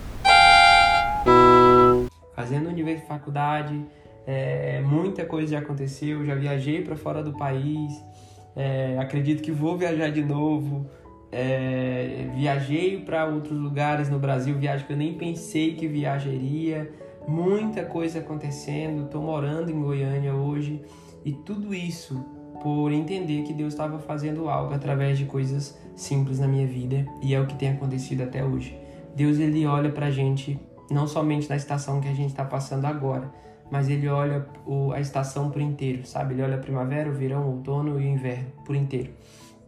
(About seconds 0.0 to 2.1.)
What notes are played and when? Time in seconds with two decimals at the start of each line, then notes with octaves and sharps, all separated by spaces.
0.25 F5 G5 G#5
1.26 B2 E4 E6